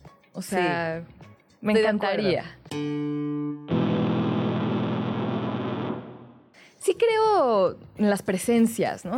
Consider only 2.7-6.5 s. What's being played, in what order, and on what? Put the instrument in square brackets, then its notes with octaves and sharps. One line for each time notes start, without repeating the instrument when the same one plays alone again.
[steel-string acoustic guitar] D3
[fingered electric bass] F1 G#2 B2 E3